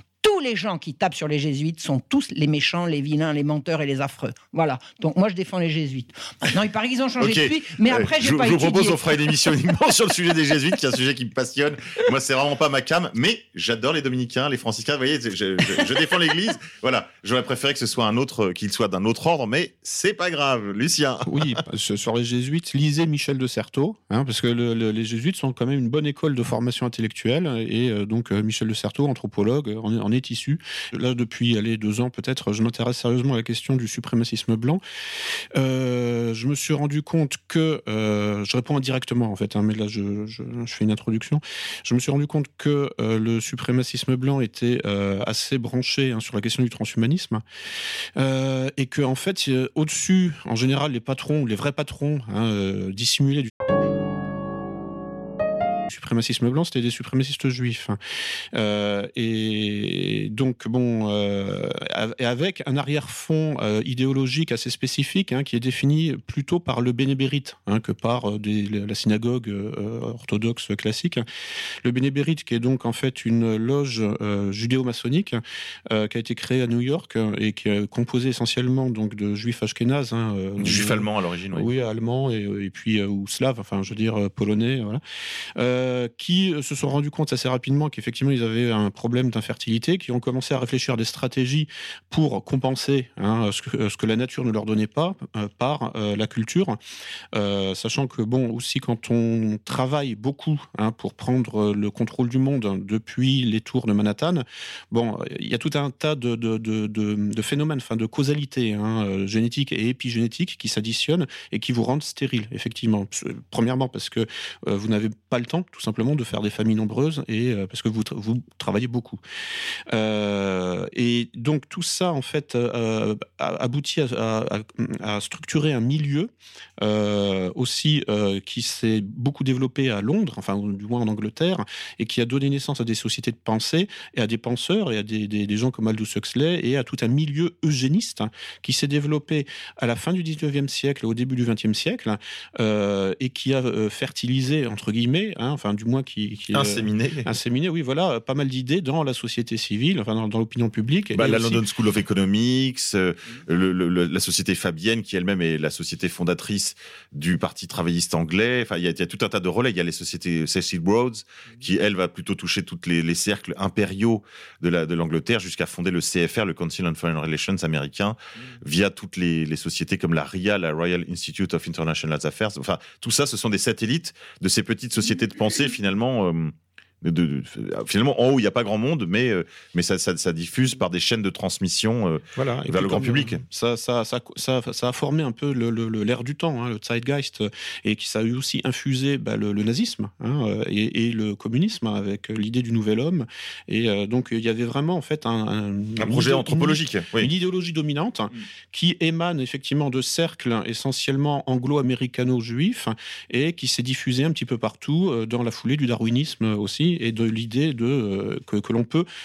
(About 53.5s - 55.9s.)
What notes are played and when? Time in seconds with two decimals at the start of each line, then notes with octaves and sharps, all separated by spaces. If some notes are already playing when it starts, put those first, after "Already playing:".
53.60 C5
53.68 A1 G2 D3 C#5
55.39 D#5
55.60 F5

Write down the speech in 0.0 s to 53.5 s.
tous les gens qui tapent sur les jésuites sont tous les méchants, les vilains, les menteurs et les affreux. Voilà. Donc moi, je défends les jésuites. Maintenant, il paraît qu'ils ont changé de suite, mais Euh, après, je, j'ai pas je vous étudié. propose, on fera une émission uniquement sur le sujet des jésuites, qui est un sujet qui me passionne. Moi, c'est vraiment pas ma cam, mais j'adore les dominicains, les franciscains. Vous voyez, je, je- je défends l'Église. Voilà, j'aurais préféré que ce soit un autre, qu'il soit d'un autre ordre, mais c'est pas grave. Lucien. Oui, sur sur les jésuites, lisez Michel de Certeau, hein, parce que le- le- les jésuites sont quand même une bonne école de formation intellectuelle, et euh, donc euh, Michel de Certeau, anthropologue, en, est- en est issu. Là, depuis allez, deux ans peut-être, je m'intéresse sérieusement à la question du suprémacisme blanc. Euh, je me suis rendu compte que, euh, je réponds indirectement en fait, hein, mais là je, fais une introduction. Je me suis rendu compte que euh, le suprémacisme blanc était assez branché hein, sur la question du transhumanisme, et que en fait, au-dessus, en général, les patrons, les vrais patrons hein, dissimulés du